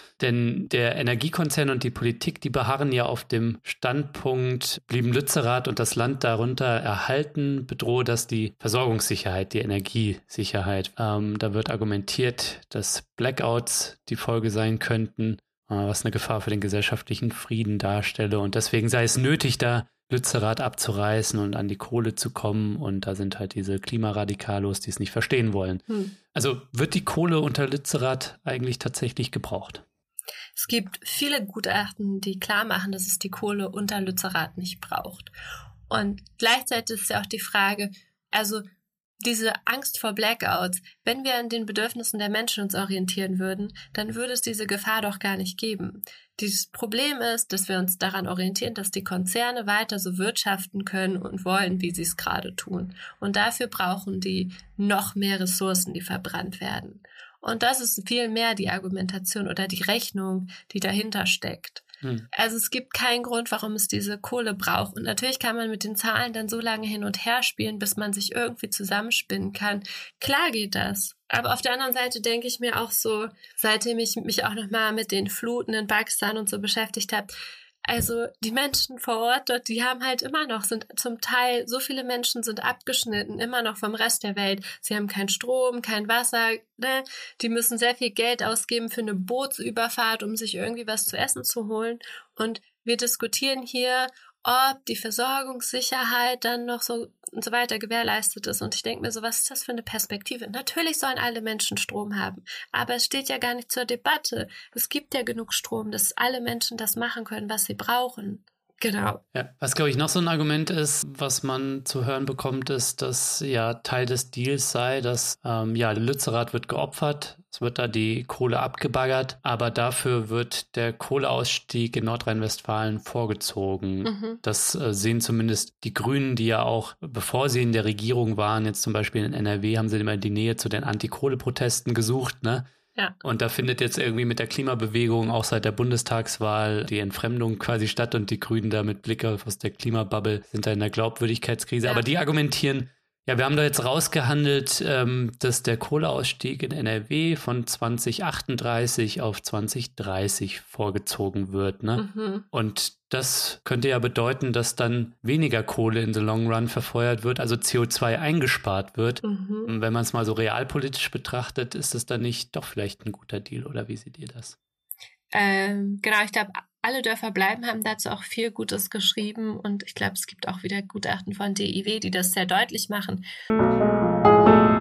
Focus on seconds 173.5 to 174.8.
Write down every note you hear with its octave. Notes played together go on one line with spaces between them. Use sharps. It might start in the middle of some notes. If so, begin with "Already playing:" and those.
Already playing: A3
B1
G#3
F3
A2 G#3 G#4
B1 A3 A4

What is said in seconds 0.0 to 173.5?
Denn der Energiekonzern und die Politik, die beharren ja auf dem Standpunkt, blieben Lützerath und das Land darunter erhalten, bedrohe das die Versorgungssicherheit, die Energiesicherheit. Ähm, da wird argumentiert, dass Blackouts die Folge sein könnten, was eine Gefahr für den gesellschaftlichen Frieden darstelle. Und deswegen sei es nötig, da Lützerath abzureißen und an die Kohle zu kommen. Und da sind halt diese Klimaradikalos, die es nicht verstehen wollen. Hm. Also wird die Kohle unter Lützerath eigentlich tatsächlich gebraucht? Es gibt viele Gutachten, die klar machen, dass es die Kohle unter Lützerath nicht braucht. Und gleichzeitig ist ja auch die Frage, also diese Angst vor Blackouts, wenn wir an den Bedürfnissen der Menschen uns orientieren würden, dann würde es diese Gefahr doch gar nicht geben. Dieses Problem ist, dass wir uns daran orientieren, dass die Konzerne weiter so wirtschaften können und wollen, wie sie es gerade tun. Und dafür brauchen die noch mehr Ressourcen, die verbrannt werden. Und das ist viel mehr die Argumentation oder die Rechnung, die dahinter steckt. Hm. Also es gibt keinen Grund, warum es diese Kohle braucht. Und natürlich kann man mit den Zahlen dann so lange hin und her spielen, bis man sich irgendwie zusammenspinnen kann. Klar geht das. Aber auf der anderen Seite denke ich mir auch so, seitdem ich mich auch nochmal mit den Fluten in Pakistan und so beschäftigt habe, also die Menschen vor Ort dort, die haben halt immer noch, sind zum Teil, so viele Menschen sind abgeschnitten, immer noch vom Rest der Welt. Sie haben keinen Strom, kein Wasser, ne? Die müssen sehr viel Geld ausgeben für eine Bootsüberfahrt, um sich irgendwie was zu essen zu holen. Und wir diskutieren hier, ob die Versorgungssicherheit dann noch so und so weiter gewährleistet ist. Und ich denke mir so, was ist das für eine Perspektive? Natürlich sollen alle Menschen Strom haben, aber es steht ja gar nicht zur Debatte. Es gibt ja genug Strom, dass alle Menschen das machen können, was sie brauchen. Genau. Ja, was glaube ich noch so ein Argument ist, was man zu hören bekommt, ist, dass ja Teil des Deals sei, dass ähm, ja Lützerath wird geopfert, es wird da die Kohle abgebaggert, aber dafür wird der Kohleausstieg in Nordrhein-Westfalen vorgezogen. Mhm. Das äh, sehen zumindest die Grünen, die ja auch, bevor sie in der Regierung waren, jetzt zum Beispiel in NRW, haben sie immer die Nähe zu den Anti-Kohle-Protesten gesucht, ne? Ja. Und da findet jetzt irgendwie mit der Klimabewegung auch seit der Bundestagswahl die Entfremdung quasi statt und die Grünen da mit Blick aus der Klimabubble sind da in der Glaubwürdigkeitskrise. Ja. Aber die argumentieren, ja, wir haben da jetzt rausgehandelt, ähm, dass der Kohleausstieg in NRW von 2038 auf 2030 vorgezogen wird. Ne? Mhm. Und das könnte ja bedeuten, dass dann weniger Kohle in the long run verfeuert wird, also CO2 eingespart wird. Mhm. Und wenn man es mal so realpolitisch betrachtet, ist es dann nicht doch vielleicht ein guter Deal oder wie seht ihr das? Ähm, genau, ich glaube, alle Dörfer bleiben haben dazu auch viel Gutes geschrieben und ich glaube, es gibt auch wieder Gutachten von DIW, die das sehr deutlich machen,